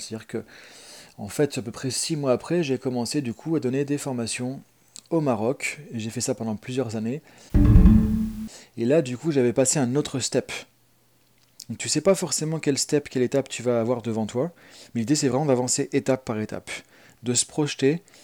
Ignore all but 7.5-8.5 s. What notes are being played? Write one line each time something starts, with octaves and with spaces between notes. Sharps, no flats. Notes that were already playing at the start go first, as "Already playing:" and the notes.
G2
A2
F#3
A3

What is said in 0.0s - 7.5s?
C'est-à-dire que, en fait, à peu près six mois après, j'ai commencé du coup à donner des formations au Maroc, et j'ai fait ça pendant plusieurs années.